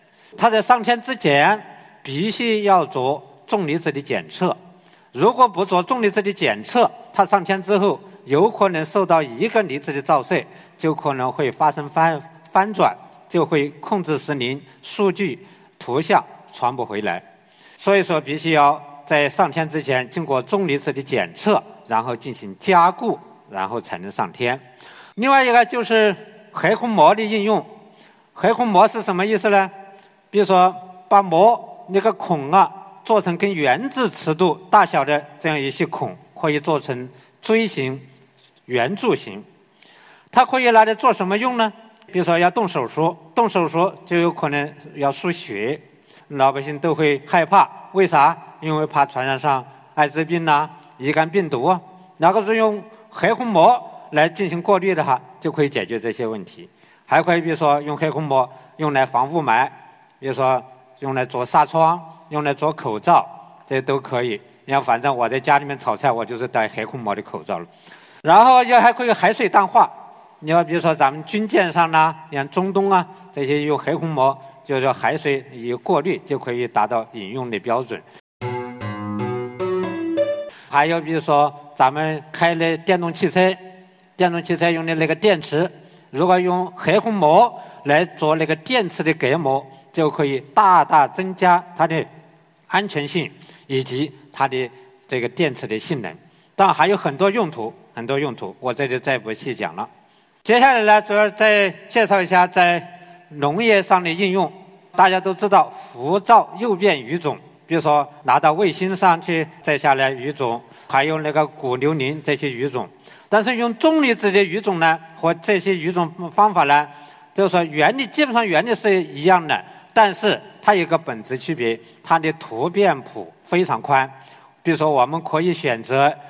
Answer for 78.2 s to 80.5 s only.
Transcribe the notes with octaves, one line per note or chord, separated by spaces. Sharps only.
B2
G#2
B2
F#3
E4
D5